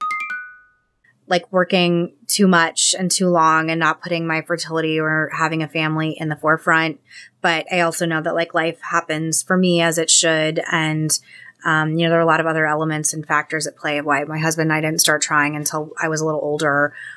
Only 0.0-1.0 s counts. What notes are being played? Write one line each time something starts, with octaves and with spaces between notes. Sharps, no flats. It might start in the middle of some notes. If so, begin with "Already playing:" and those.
D#6
C7
D7
F#6